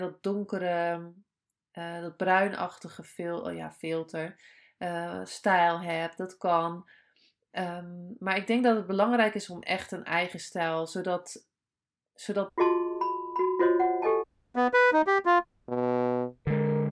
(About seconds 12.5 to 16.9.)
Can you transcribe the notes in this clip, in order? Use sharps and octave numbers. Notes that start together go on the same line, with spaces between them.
F4 F#4 G#4 D#5 A5 C6
B5
F#4 B5
F4 F#4 C5 C#5 D#5
F#5
G4 A4 D#5 G#5 A5
B3
B4
D#4
G4
F4
B2
D3 G#3 A#4